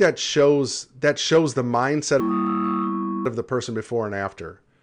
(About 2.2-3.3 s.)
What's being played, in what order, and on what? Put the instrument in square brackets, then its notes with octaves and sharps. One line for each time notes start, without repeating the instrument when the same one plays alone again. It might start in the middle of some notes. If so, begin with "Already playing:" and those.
Already playing: [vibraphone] G3 A#3 E4 C#6
D#6
E6
C#6
G3 B3 E4